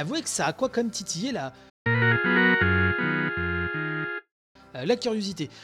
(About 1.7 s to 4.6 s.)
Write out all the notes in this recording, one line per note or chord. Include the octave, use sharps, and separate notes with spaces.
A#2 A#4
B4
F#4 A#4
F4 G#4
F#3 B3
F#4 A#4
F#2 F4 G#4
D#3 F#3 B3
F2
D#3